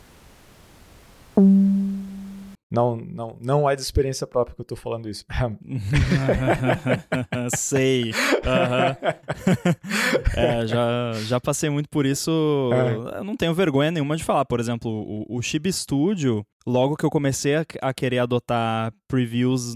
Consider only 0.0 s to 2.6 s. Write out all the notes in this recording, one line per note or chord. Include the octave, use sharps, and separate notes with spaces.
G3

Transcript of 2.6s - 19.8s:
Não, não, não é de experiência própria que eu tô falando isso. Sei. é, já, já passei muito por isso. É. Eu não tenho vergonha nenhuma de falar. Por exemplo, o, o Chib Studio, logo que eu comecei a, a querer adotar previews